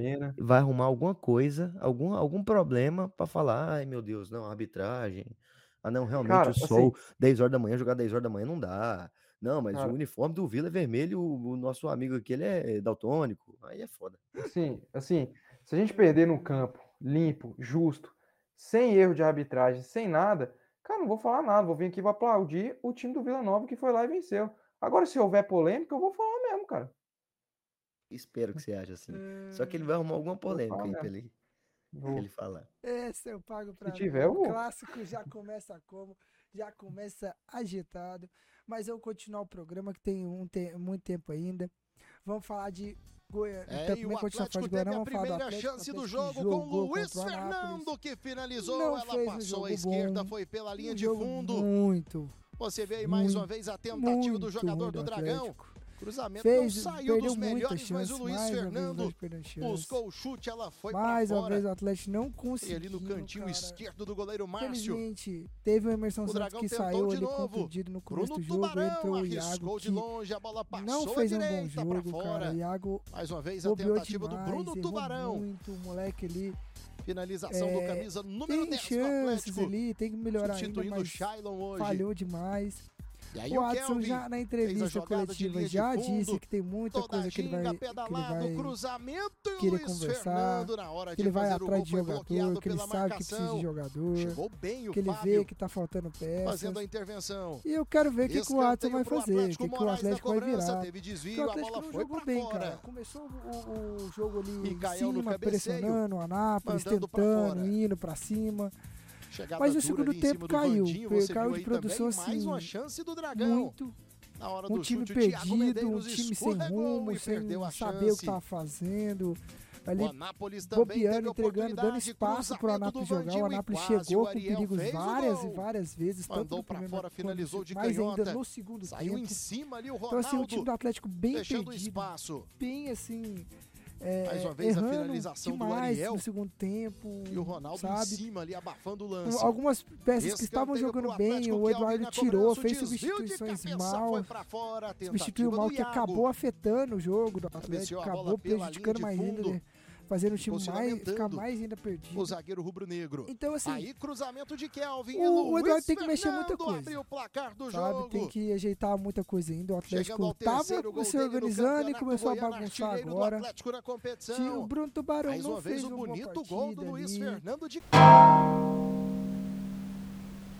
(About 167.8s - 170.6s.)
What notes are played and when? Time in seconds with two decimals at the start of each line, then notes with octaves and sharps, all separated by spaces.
167.93 D#3 G3 C4 E4 A#4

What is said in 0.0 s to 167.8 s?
Vai arrumar alguma coisa, algum, algum problema para falar, ai meu Deus, não, arbitragem. Ah, não, realmente Cara, o sol, assim, 10 horas da manhã, jogar 10 horas da manhã não dá. Não, mas Cara, o uniforme do Vila é vermelho, o, o nosso amigo aqui, ele é, é daltônico. Aí é foda. Sim, assim, se a gente perder no campo limpo, justo, sem erro de arbitragem, sem nada, cara, não vou falar nada, vou vir aqui para aplaudir o time do Vila Nova que foi lá e venceu. Agora, se houver polêmica, eu vou falar mesmo, cara. Espero que você ache assim. Só que ele hum. vai arrumar alguma polêmica aí pra ele, pra ele falar. É, Esse eu pago pra Se tiver, O clássico já começa como? Já começa agitado. Mas eu vou continuar o programa que tem, um, tem muito tempo ainda. Vamos falar de Goiânia. É, e o Atlético teve a primeira do Atlético, chance do jogo com o Luiz Fernando, que finalizou. Não ela passou à esquerda, bom, foi pela linha de fundo. Muito. Você vê aí mais uma vez a tentativa do jogador do Dragão. Atlético. Cruzamento Fez, não saiu dos melhores, chance, mas o Luiz Fernando buscou o chute, ela foi mais para fora. Mais uma vez o Atlético não conseguiu. E ali no cantinho cara. esquerdo do goleiro Márcio. Felizmente, teve uma imersão Santos que saiu de ali novo. no começo Bruno do jogo. Tubarão, entrou o Iago, de longe, a bola passou não fez um bom jogo, fora. cara. Iago mais uma vez a tentativa demais, do Bruno Tubarão. muito, o moleque ali... Finalização é, do camisa número tem 10 chances ali, tem que melhorar ainda, mas hoje. falhou demais o Adson já na entrevista coletiva já fundo, disse que tem muita coisa que ele vai, que ele vai querer conversar, que ele vai atrás de jogador, que ele sabe que precisa de jogador, que ele vê que tá faltando peças. Fazendo a intervenção. E eu quero ver o que, que o Adson vai fazer, o que, que o Atlético vai virar. Teve desvio, o Atlético não jogou bem, cara. Começou o, o jogo ali em cima, pressionando o Anápolis, tentando, indo pra cima. Chegada Mas o segundo tempo caiu. Bandinho, caiu de produção também, assim. Mais uma chance do Dragão. Muito. Na hora um do time chute, perdido, um time sem rumo, sem saber o que estava fazendo ali bobeando, entregando, dando espaço para o Anápolis jogar. O Anápolis chegou com perigos várias e várias vezes. Mandou para fora, finalizou de mais ainda no segundo Saiu tempo. em cima ali o Ronaldo. Então assim, o time do Atlético bem perdido. Espaço. Bem assim, é, Mais uma vez a finalização do Ariel. No segundo tempo. E o Ronaldo sabe? em cima ali, abafando o lance. Algumas peças Esse que estavam jogando bem, o Eduardo tirou, fez substituições mal. Fora, substituiu mal, que acabou afetando o jogo do Atlético, acabou prejudicando mais ainda fazendo o time mais, ficar mais ainda perdido. O zagueiro rubro-negro. Então, assim. Aí, cruzamento de Kelvin. O, o Eduardo tem que mexer muita coisa. o placar do sabe? jogo. Tem que ajeitar muita coisa ainda. O Atlético tava se organizando e começou a bagunçar agora. O Bruno Tubarão Mais uma não vez, fez um bonito gol do Luiz Fernando de